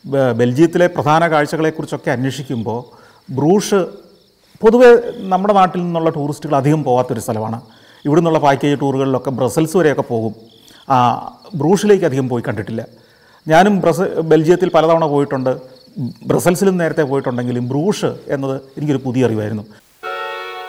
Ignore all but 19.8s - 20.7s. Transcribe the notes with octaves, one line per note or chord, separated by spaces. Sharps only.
F#4 A4 A#4 C#5 F#5 A5 E6 F6